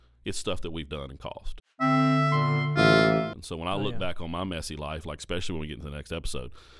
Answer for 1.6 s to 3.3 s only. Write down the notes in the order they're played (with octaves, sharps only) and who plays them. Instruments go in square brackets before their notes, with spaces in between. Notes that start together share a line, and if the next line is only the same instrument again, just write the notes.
[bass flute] D3 [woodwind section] C4 [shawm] E5
[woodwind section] A#2 B3 C6
[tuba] A1 [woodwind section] A#3 G4 E5 [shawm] F4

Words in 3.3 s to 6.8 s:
And so when I Oh, look yeah. back on my messy life, like especially when we get into the next episode,